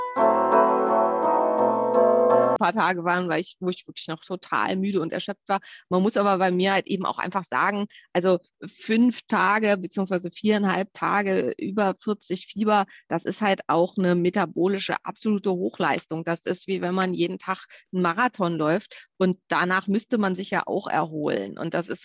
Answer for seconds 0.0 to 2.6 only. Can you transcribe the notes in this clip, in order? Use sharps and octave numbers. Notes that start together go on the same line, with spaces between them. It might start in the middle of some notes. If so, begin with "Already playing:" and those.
Already playing: B4
A2 F#3 A3 C4
A2 F#3 A3 C4 B4
A2 F#3 A3 C4
A2 F#3 A3 C4 D#4
B2 A3 C4
B2 A3 C4
B2 A3 C4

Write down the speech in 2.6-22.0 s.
paar Tage waren, weil ich, wo ich wirklich noch total müde und erschöpft war. Man muss aber bei mir halt eben auch einfach sagen, also fünf Tage beziehungsweise viereinhalb Tage über 40 Fieber, das ist halt auch eine metabolische absolute Hochleistung. Das ist wie wenn man jeden Tag einen Marathon läuft und danach müsste man sich ja auch erholen. Und das ist